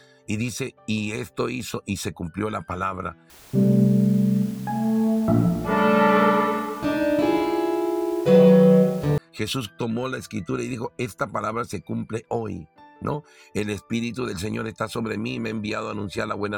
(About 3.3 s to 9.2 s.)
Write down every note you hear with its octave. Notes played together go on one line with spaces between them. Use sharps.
C3 G3 A3
A3 G#5
A#1 E5
C#3 G3 A3 D4 A4 A#4
D4 D#4
E4 F4 G#4
D#3 F#3 G#3 B4 D#5
D#2 D3